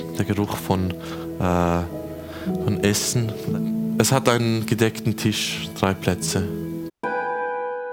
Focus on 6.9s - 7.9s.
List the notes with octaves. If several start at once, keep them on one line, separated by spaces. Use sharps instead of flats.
B4 G5 G#5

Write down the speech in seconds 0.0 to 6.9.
der Geruch von, äh, von Essen. Es hat einen gedeckten Tisch, drei Plätze.